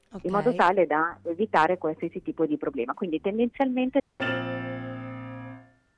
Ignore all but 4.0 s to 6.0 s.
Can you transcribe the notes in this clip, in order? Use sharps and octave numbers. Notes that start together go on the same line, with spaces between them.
A#1 C4 F6 A6 E7 F#7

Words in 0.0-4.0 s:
Ok. in modo tale da evitare qualsiasi tipo di problema. Quindi tendenzialmente